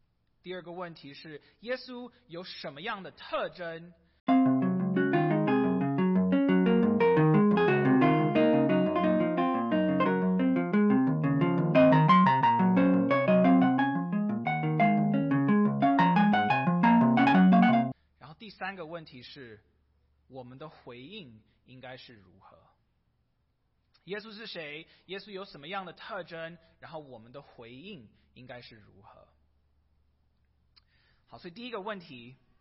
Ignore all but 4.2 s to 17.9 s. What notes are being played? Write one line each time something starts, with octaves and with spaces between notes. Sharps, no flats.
C4 F5
C3
F#3
C#2
C#4 F#4
D#3 F4
G#3 D#4
C3 G#4
F#2
C#3
F#3
F#2
C#4
F#3
A#3
G#2
F2 A#4
D#3
G#3
F2
G#4
C#2 F#4
C3
D#3 F4
C#2
A#3 D#4
C#3
F#3 D#4
F#2
F4
A#2 D#4
F3
C4 F4
A#2
F#2 D#4
C#3
C5
F#3 A#4
F#2
C4
F3
G#3
C3
D#2
C#3
F3
D#2
C4 D#5
D#3 A#5
F#3 C6
C3 A#5
A#2 A#5
F#3
C#4 C5
A#2
C3 C#5
F#3 D#5
C4 F5
C3 F#5
C#4 G#5
F3
G#3
A#2
D#2 F#5
D#3
G#3 F5
D#2
C#4
C#3
G#3
C#2
C#4 F5
F3 A#5
G#3 G#5
G#2 F#5
C3 G#5
F3
A#3 A#5
C3
C#4 F#5
G#5
F#3 F#5
A#3 F5
F#5
C3 F5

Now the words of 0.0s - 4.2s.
第二个问题是耶稣有什么样的特征？